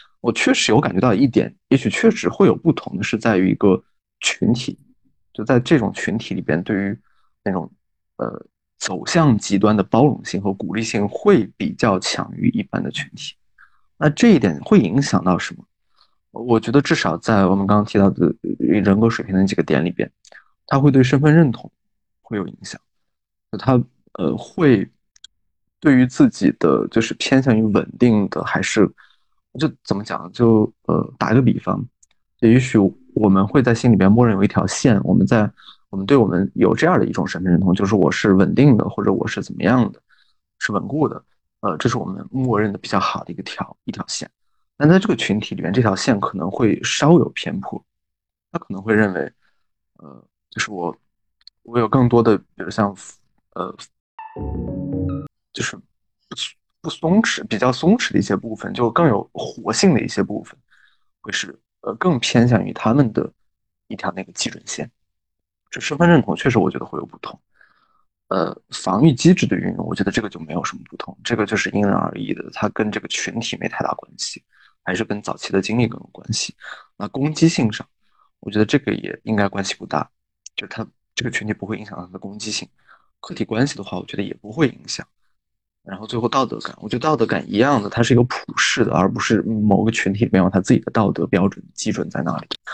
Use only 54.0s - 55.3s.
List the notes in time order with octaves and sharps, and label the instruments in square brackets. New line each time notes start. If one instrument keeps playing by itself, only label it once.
[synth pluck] A5
[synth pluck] C#2 G2 C#3 [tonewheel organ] C4 F#4 A4
[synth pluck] E2 [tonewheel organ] C#3 F3 A#3
[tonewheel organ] D3 C#4 [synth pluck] F#3
[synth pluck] F#2 A#2 D#3
D#6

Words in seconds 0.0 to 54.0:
我确实有感觉到一点，也许确实会有不同的是在于一个群体，就在这种群体里边，对于那种呃走向极端的包容性和鼓励性会比较强于一般的群体。那这一点会影响到什么？我觉得至少在我们刚刚提到的人格水平的几个点里边，他会对身份认同会有影响。他呃会对于自己的就是偏向于稳定的，还是就怎么讲？就呃打一个比方，也许我们会在心里边默认有一条线，我们在我们对我们有这样的一种身份认同，就是我是稳定的，或者我是怎么样的，是稳固的。呃，这是我们默认的比较好的一个条一条线，但在这个群体里面，这条线可能会稍有偏颇，他可能会认为，呃，就是我，我有更多的，比如像，呃，